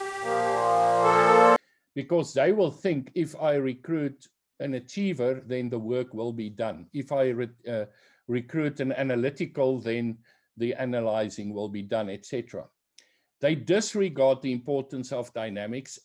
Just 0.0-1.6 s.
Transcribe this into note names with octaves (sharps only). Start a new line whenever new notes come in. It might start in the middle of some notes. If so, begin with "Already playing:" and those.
Already playing: G4
A#2 F3 A#3
A4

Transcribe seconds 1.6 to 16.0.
because they will think if I recruit an achiever, then the work will be done. If I re uh, recruit an analytical, then the analyzing will be done, etc. They disregard the importance of dynamics